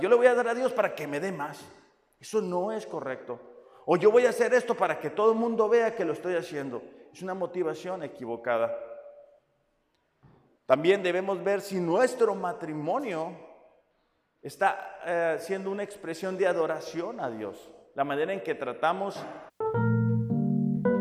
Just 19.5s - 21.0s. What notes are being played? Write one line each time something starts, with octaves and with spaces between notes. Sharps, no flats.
A4
A#2 F3 A3 A#4
D3 G3 A#3
G3 A#3 B4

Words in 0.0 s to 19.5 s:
Yo le voy a dar a Dios para que me dé más. Eso no es correcto. O yo voy a hacer esto para que todo el mundo vea que lo estoy haciendo. Es una motivación equivocada. También debemos ver si nuestro matrimonio está eh, siendo una expresión de adoración a Dios. La manera en que tratamos